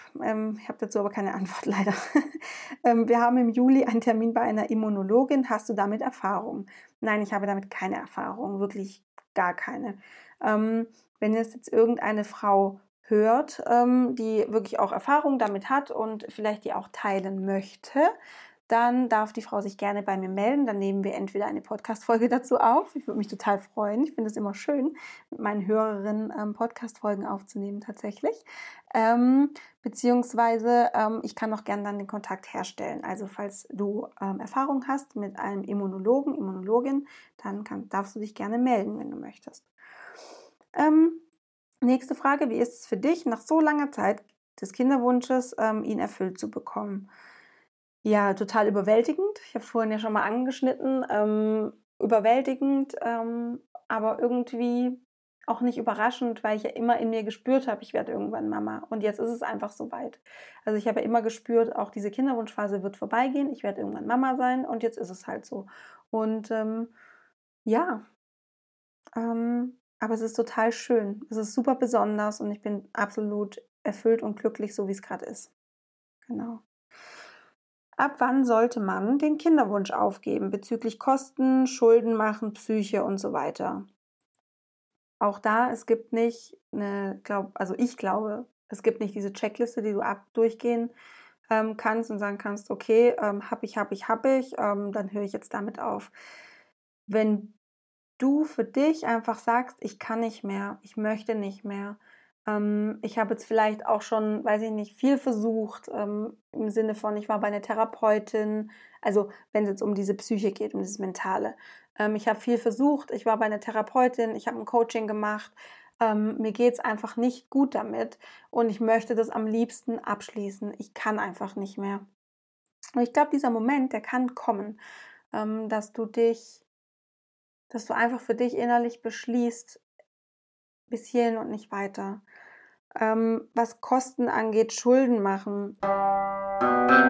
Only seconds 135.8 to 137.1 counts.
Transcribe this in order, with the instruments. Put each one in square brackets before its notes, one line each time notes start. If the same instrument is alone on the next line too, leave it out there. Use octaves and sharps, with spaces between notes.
[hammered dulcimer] G3
B2
C3